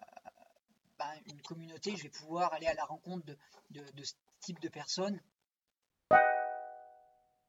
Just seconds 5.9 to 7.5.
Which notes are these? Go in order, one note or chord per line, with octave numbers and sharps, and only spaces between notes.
D#5 F#5 G5